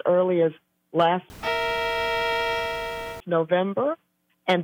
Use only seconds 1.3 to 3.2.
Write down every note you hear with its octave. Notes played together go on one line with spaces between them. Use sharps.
A#4 E5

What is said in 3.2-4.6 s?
November, and